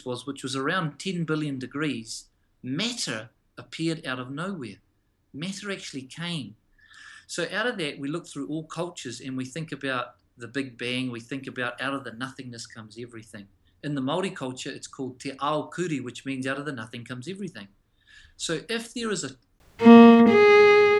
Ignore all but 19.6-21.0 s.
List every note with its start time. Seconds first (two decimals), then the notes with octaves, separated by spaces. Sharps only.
19.81 A#3
20.30 G#4